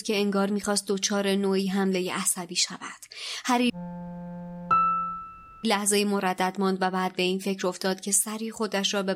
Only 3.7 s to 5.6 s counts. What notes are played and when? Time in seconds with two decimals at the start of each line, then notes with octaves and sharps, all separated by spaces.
3.71 F3
4.71 E6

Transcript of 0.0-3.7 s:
که انگار می‌خواست دچار نوعی حمله عصبی شود. هری